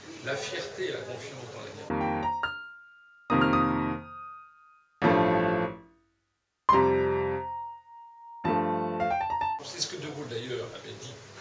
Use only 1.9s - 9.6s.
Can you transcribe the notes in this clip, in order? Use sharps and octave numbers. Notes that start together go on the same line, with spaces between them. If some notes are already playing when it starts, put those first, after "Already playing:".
Already playing: F2 D#3 G3 A#3
G5
A#5
F6
F2 C3 D#3 A#3 D#6
F6
D#6
A1 G2 F3 A3
C6
F2 C3 G3 A#5
G2 F3 A3 A5
F5
G5
A5
A#5
A5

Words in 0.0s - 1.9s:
La fierté et la confiance dans l'avenir.